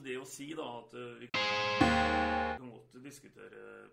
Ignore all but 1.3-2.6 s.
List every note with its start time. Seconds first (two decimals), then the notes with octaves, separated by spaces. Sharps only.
1.35 G#4 C5
1.81 D#2